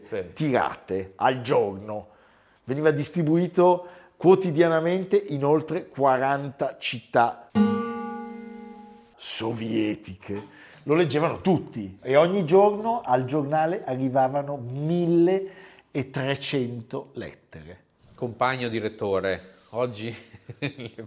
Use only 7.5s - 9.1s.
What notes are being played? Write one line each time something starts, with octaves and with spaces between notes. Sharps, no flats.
G#3 A#3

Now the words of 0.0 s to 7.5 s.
Sì. tirate al giorno. Veniva distribuito quotidianamente in oltre 40 città